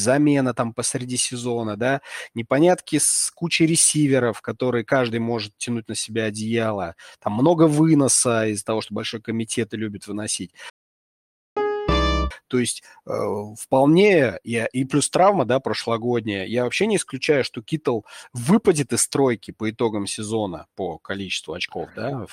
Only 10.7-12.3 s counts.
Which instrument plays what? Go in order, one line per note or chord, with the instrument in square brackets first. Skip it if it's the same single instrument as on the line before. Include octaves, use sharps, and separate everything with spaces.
[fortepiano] G#4
[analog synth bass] C2 [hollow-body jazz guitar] E3 G#3 D#4 [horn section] D5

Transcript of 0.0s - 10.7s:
замена там посреди сезона, да, непонятки с кучей ресиверов, которые каждый может тянуть на себя одеяло, там много выноса из-за того, что большой комитет любит выносить.